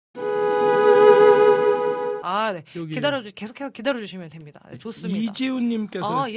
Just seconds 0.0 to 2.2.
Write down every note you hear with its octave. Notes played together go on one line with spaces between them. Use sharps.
G#4 B4